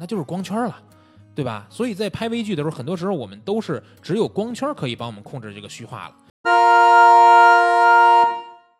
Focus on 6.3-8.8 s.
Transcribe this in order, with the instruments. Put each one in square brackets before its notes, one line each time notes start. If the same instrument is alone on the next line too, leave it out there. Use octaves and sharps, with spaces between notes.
[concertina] F4 A#4 A#5 F6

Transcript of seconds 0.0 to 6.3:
那就是光圈了，对吧？所以在拍微距的时候，很多时候我们都是只有光圈可以帮我们控制这个虚化了。